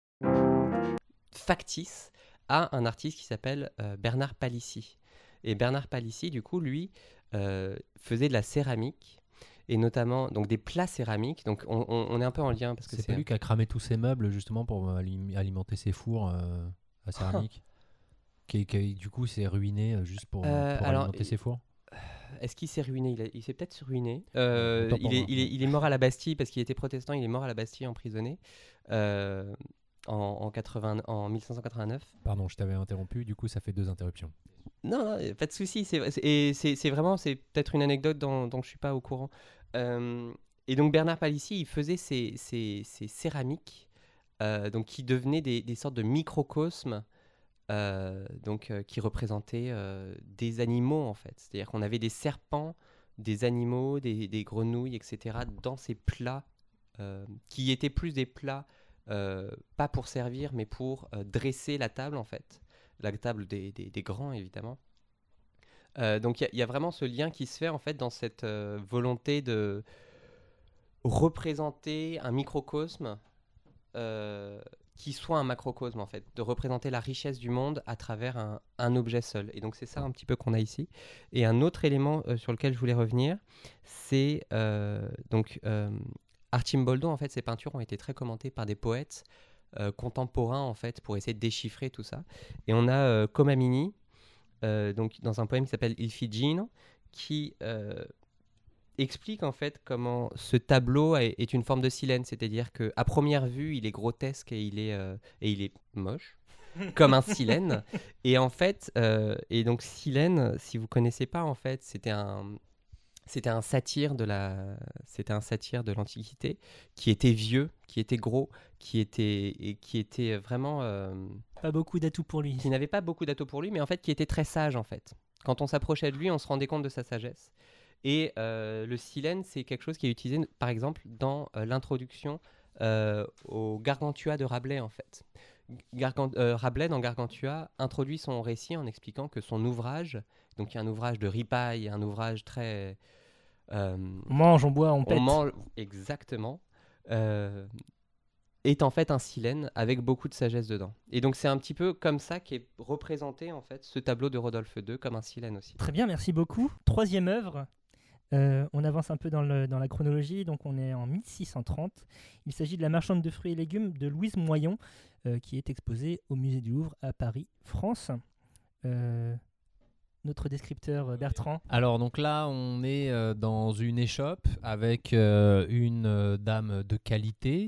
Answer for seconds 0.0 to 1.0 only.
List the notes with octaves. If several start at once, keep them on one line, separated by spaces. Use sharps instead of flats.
F2 C3 E3 G3 C4
E3 A#3 F4